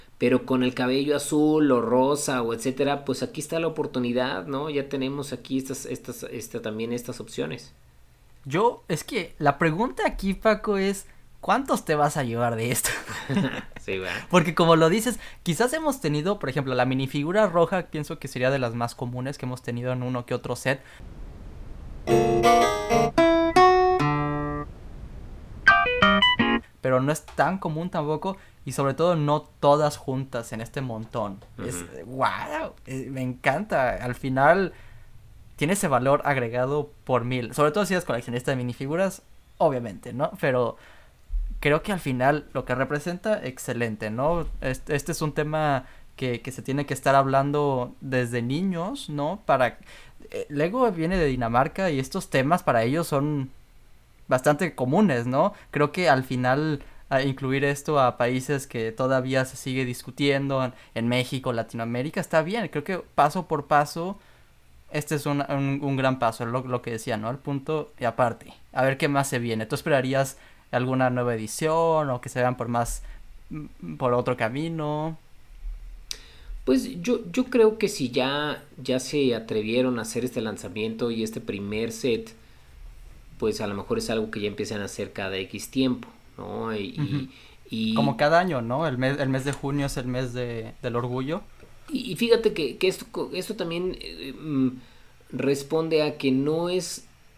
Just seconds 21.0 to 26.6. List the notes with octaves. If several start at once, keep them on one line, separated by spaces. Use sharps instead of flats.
C#2 A#2 A4
A#3 D4 F4 B4 D5 F#5
D#4 G4 G#4
D3 G#3 A#3
E4
F#4
D3
F5 G5 D6 D#6 G6
B4
G3 D#5 D6 D#6 F6
B5
A#3 C#4 F4 G#4